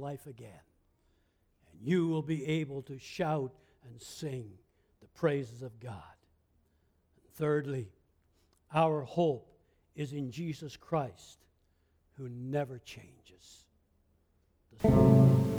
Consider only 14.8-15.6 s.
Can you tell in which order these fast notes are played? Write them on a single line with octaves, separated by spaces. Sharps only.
A3 C3 G#2 F#3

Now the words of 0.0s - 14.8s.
life again. And you will be able to shout and sing the praises of God. And thirdly, our hope is in Jesus Christ, who never changes. The